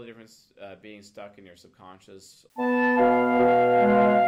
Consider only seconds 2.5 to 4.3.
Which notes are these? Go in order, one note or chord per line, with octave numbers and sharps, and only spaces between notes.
B3 A5
B2 F5
B2
G#3